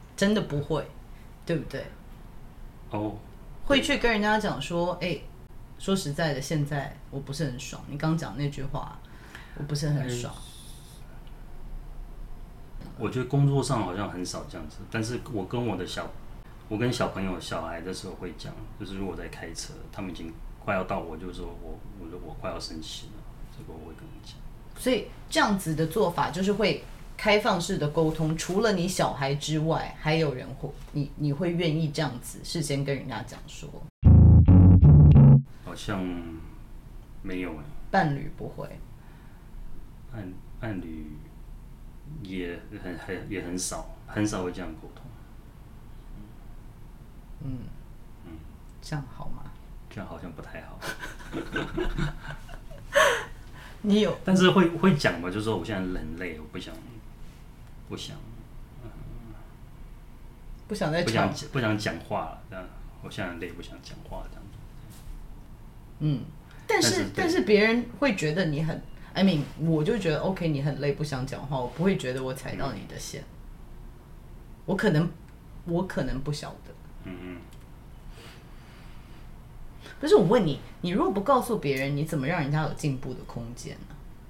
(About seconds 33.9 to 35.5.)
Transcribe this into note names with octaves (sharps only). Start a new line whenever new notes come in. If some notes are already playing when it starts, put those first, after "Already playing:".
E2 A2 C#3
F#1 F#2 F3 C#4
D1 E2 D3
C#3 G#3 A#3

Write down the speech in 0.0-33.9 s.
真的不会，对不对？哦，会去跟人家讲说，哎，说实在的，现在我不是很爽。你刚讲那句话，我不是很爽。我觉得工作上好像很少这样子，但是我跟我的小，我跟小朋友、小孩的时候会讲，就是如果在开车，他们已经快要到我，就是说我我我快要生气了，这个我会跟你讲。所以这样子的做法就是会开放式的沟通，除了你小孩之外，还有人会你你会愿意这样子事先跟人家讲说？